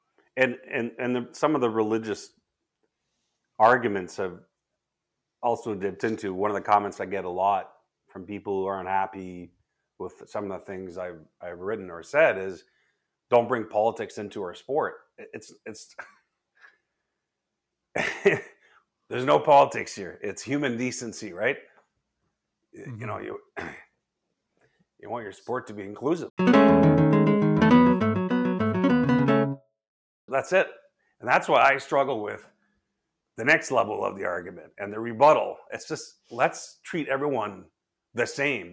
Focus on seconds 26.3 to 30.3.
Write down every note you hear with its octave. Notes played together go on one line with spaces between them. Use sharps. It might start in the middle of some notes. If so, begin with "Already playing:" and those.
F#3
B3
G#3 A3 C#4
E2
D#3
D#3
G#3
G#3
D#3
E2
A3
F#3 B3
F#3
G#2 A3
F#3
F#3 B3
F#3
G#2 A3
F#3
C#4
D#2 B3
C#3
B3
C#3
A3 C#4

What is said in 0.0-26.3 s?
and and and the, some of the religious arguments have also dipped into one of the comments I get a lot from people who are unhappy with some of the things I've I've written or said is don't bring politics into our sport. It's it's there's no politics here. It's human decency, right? Mm-hmm. You know, you you want your sport to be inclusive.